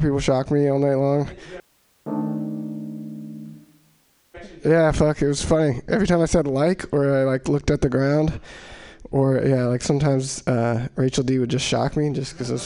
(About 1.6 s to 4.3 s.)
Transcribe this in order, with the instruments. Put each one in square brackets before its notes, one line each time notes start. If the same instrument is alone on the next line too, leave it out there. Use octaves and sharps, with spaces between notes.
[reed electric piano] D#3 A3 C4 D4 D#4